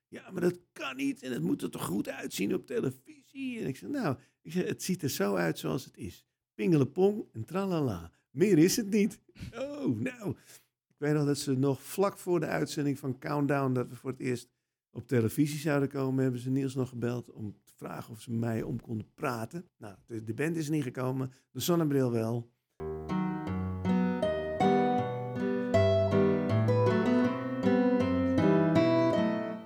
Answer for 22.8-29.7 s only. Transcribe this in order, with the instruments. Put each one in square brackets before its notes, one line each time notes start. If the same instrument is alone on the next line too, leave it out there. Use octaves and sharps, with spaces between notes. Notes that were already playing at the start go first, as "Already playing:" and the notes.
Already playing: [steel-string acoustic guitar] D#2
D#3 F#3
F#2
F#3 B3
D#2 D#5
D#3 G3 B3 F#5
B2
G3 B3
G2 E5
D#3 G3 B3
A2
B4
F#3 A3 F#4
B3
B2 C4
G3 B3
F#2 C4
E3 G3 D#4
B2 E4
F#3 A3 D#5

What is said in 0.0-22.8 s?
Ja, maar dat kan niet. En het moet er toch goed uitzien op televisie. En ik zeg, nou, ik zeg, het ziet er zo uit zoals het is. Pingelepong en tralala. Meer is het niet. Oh, nou. Ik weet nog dat ze nog vlak voor de uitzending van Countdown, dat we voor het eerst op televisie zouden komen, hebben ze Niels nog gebeld om te vragen of ze mij om konden praten. Nou, de, de band is niet gekomen, de zonnebril wel.